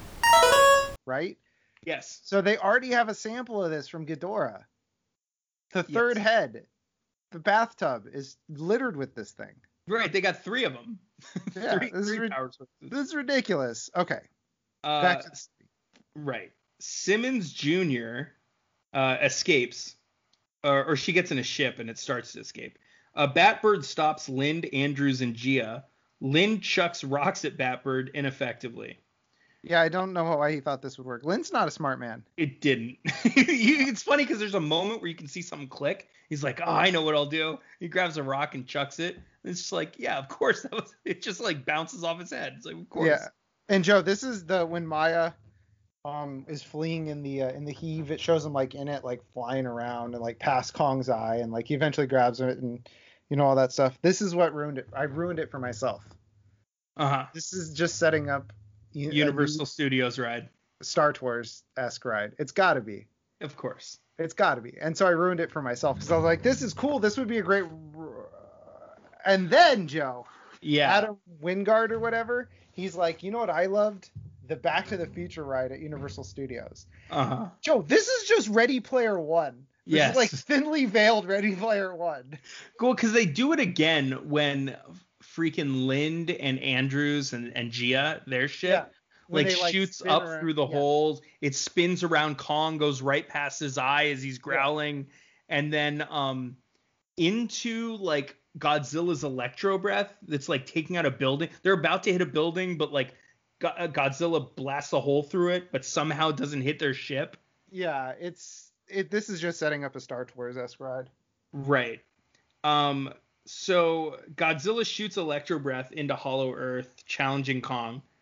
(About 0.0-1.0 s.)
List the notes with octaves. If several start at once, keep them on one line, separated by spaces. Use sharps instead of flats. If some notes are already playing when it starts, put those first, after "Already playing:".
A#5
E5
B4
C#5